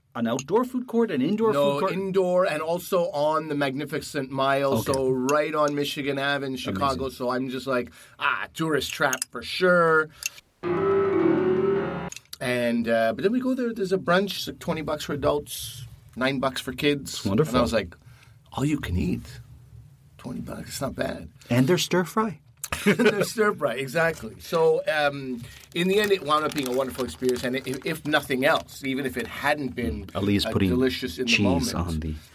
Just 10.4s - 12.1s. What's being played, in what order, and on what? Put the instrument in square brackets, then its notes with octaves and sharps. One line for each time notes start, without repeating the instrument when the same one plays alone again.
[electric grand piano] A1 G2 E3 [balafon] F4
[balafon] G4
G4
F#4
E4
[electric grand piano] G2 D3 F#3 A3 C4 [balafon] F4
[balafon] F#4
G4
[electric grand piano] D#2 C#3 F3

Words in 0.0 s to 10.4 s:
an outdoor food court, an indoor No, food court? indoor and also on the Magnificent Mile, Okay. so right on Michigan Ave in Chicago. Amazing. So I'm just like, ah, tourist trap for sure.